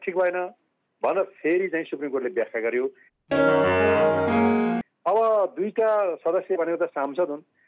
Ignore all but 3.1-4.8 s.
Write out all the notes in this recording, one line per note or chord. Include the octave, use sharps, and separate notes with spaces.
D#3 C#4
F#2
F#2
G#3
D#3
F#2
G#3 A#3
F#4
F3